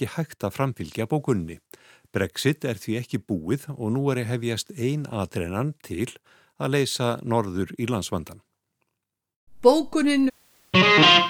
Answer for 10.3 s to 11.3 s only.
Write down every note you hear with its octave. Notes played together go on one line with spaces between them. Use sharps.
F#3
G#3
D#3
F3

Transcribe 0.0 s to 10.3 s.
ekki hægt að framfylgja bókunni. Brexit er því ekki búið og nú er hefjast ein aðrennan til að leysa Norður Írlandsvandan. Bókunin